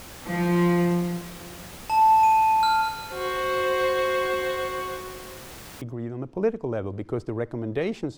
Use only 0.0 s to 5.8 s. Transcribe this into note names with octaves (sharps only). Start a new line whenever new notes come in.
F3
A5
D#7
F6
F#4 C5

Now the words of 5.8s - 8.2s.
agreed on a political level because the recommendations